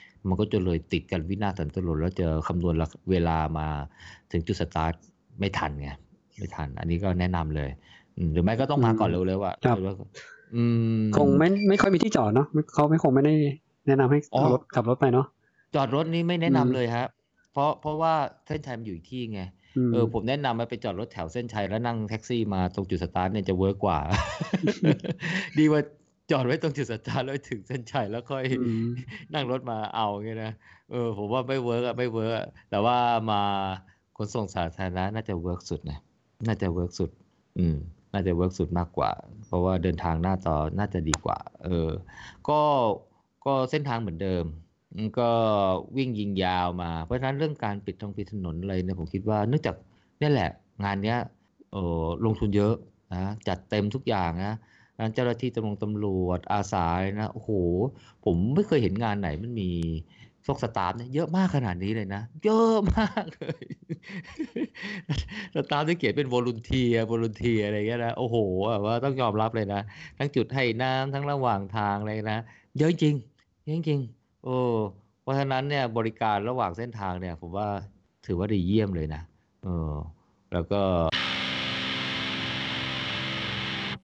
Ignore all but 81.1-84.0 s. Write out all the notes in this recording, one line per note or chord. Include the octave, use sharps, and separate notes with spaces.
C2 A2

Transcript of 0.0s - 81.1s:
มันก็จะเลยติดกันวินาศสันตะโรแล้วเจอคำนวณเวลามาถึงจุดสตาร์ทไม่ทันไงไม่ทัน อันนี้ก็แนะนำเลยอืมหรือไม่ก็ต้องมาก่อนเร็วๆอะครับอืมคงไม่ไม่ค่อยมีที่จอดเนาะไม่เขาไม่คงไม่ได้แนะนำให้อ๋อขับรถขับรถไปเนาะจอดรถนี่ไม่แนะนำอืมเลยครับเพราะเพราะว่าเส้นชัยมันอยู่อีกที่ไง มเออผมแนะนำมาไปจอดรถแถวเส้นชัยแล้วนั่งแท็กซี่มาตรงจุดสตาร์ทเนี่ยจะ work กว่า ดีกว่าจอดไว้ตรงจุดสตาร์ทแล้วถึงเส้นชัยแล้วค่อยอืมนั่งรถมาเอาเงี้ยนะ เออผมว่าไม่ work อะไม่ work อะแต่ว่า มา ขนส่งสาธารณะน่าจะ work สุดนะ น่าจะ work สุด อืม น่าจะ work สุดมากกว่า เพราะว่าเดินทางหน้าต่อน่าจะดีกว่า เออก็ก็เส้นทางเหมือนเดิมก็วิ่งยิงยาวมา เพราะฉะนั้นเรื่องการปิดทงปิดถนนอะไรเนี่ยผมคิดว่าเนื่องจากนี่แหละงานเนี้ยเออลงทุนเยอะนะจัดเต็มทุกอย่างนะนั้นเจ้าหน้าที่ตำรวจตำรวจอาสาเลยนะโอ้โหผมไม่เคยเห็นงานไหนมันมี พวก staff เนี่ยเยอะมากขนาดนี้เลยนะ เยอะมากเลย staff ที่เขียนเป็น volunteer volunteer อะไรเงี้ยนะโอ้โห แบบว่าต้องยอมรับเลยนะทั้งจุดให้น้ำทั้งระหว่างทางเลยนะเยอะจริงเยอะจริงโอ้เพราะฉะนั้นเนี่ยบริการระหว่างเส้นทางเนี่ย ผมว่าถือว่าดีเยี่ยมเลยนะเออแล้วก็